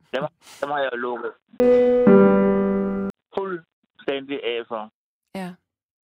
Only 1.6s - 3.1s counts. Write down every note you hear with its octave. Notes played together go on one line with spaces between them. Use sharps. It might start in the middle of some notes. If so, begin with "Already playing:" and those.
Already playing: B3
G3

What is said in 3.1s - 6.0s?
fuldstændig af for. Ja.